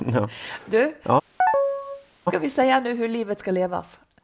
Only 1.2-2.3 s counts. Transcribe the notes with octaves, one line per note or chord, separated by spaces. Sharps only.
F#5
A5
C#5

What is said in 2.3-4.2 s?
ska vi säga nu hur livet ska levas?